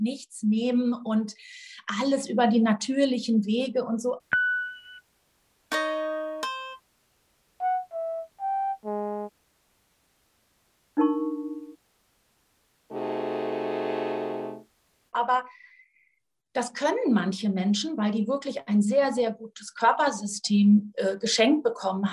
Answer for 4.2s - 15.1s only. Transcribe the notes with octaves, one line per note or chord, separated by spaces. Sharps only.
F#6
D#4 C#5 D#5
C5
F#5
E5
G5
G#3
D4 D#4 A#4 A5 C#6
C3 A3 D#4 F#4 G#4 A4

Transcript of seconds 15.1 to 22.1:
Aber das können manche Menschen, weil die wirklich ein sehr, sehr gutes Körpersystem äh, geschenkt bekommen